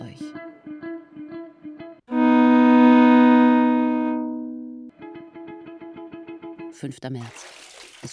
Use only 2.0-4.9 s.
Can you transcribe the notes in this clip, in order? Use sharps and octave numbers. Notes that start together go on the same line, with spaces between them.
B3 D#4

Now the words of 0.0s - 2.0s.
euch.